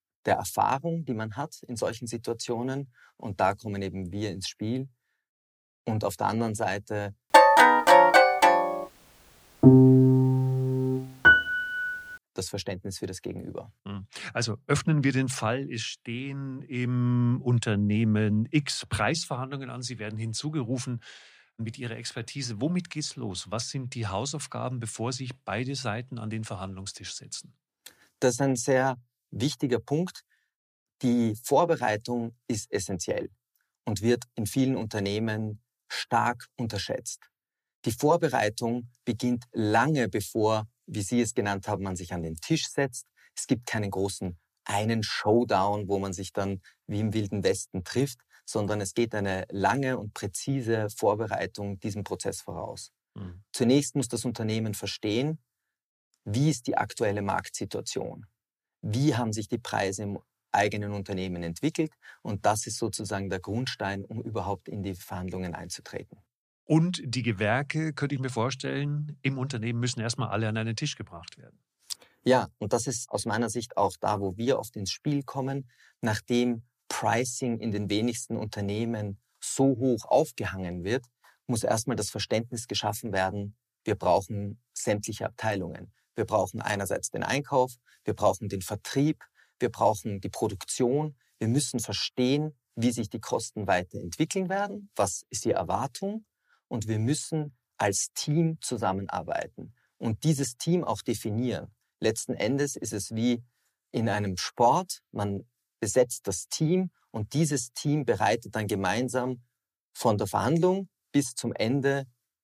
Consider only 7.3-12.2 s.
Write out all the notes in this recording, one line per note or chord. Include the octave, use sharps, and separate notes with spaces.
C5 C#5 D#5 A5
B3 D#4 G#4 A#4
D3 F3 A#4 C#5
G4 C5 D5 F#5
F3 G3 D4 C#5
C3
F#6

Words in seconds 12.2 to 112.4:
das Verständnis für das Gegenüber. Hm. Also öffnen wir den Fall, es stehen im Unternehmen X Preisverhandlungen an, sie werden hinzugerufen mit Ihrer Expertise. Womit geht's los? Was sind die Hausaufgaben, bevor sich beide Seiten an den Verhandlungstisch setzen? Das ist ein sehr wichtiger Punkt. Die Vorbereitung ist essentiell und wird in vielen Unternehmen stark unterschätzt. Die Vorbereitung beginnt lange bevor, wie Sie es genannt haben, man sich an den Tisch setzt. Es gibt keinen großen einen Showdown, wo man sich dann wie im Wilden Westen trifft, sondern es geht eine lange und präzise Vorbereitung diesem Prozess voraus. Mhm. Zunächst muss das Unternehmen verstehen, wie ist die aktuelle Marktsituation? Wie haben sich die Preise im eigenen Unternehmen entwickelt? Und das ist sozusagen der Grundstein, um überhaupt in die Verhandlungen einzutreten. Und die Gewerke, könnte ich mir vorstellen, im Unternehmen müssen erstmal alle an einen Tisch gebracht werden. Ja, und das ist aus meiner Sicht auch da, wo wir oft ins Spiel kommen, nachdem Pricing in den wenigsten Unternehmen so hoch aufgehangen wird, muss erstmal das Verständnis geschaffen werden, wir brauchen sämtliche Abteilungen. Wir brauchen einerseits den Einkauf, wir brauchen den Vertrieb, wir brauchen die Produktion. Wir müssen verstehen, wie sich die Kosten weiterentwickeln werden, was ist die Erwartung und wir müssen als Team zusammenarbeiten und dieses Team auch definieren. Letzten Endes ist es wie in einem Sport, man besetzt das Team und dieses Team bereitet dann gemeinsam von der Verhandlung bis zum Ende